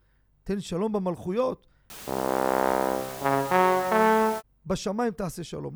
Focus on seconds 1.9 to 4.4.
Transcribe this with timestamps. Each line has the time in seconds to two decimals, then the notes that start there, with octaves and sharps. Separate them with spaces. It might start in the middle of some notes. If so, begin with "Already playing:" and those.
2.08 C2
3.22 C#3
3.51 F#3
3.92 A3